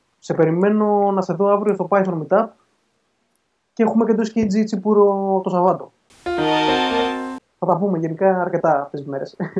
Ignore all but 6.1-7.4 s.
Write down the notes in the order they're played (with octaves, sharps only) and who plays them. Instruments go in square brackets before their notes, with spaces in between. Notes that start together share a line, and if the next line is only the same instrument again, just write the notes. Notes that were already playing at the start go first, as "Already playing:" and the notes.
[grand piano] F4
[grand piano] D#3 D#4 [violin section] F#4 A#4 D#5 A5
[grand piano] C4
A#3
C4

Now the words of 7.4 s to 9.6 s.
Θα τα πούμε γενικά αρκετά αυτές τις μέρες.